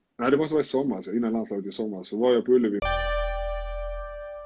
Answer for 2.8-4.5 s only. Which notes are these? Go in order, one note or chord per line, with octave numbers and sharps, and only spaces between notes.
E1 D5 G5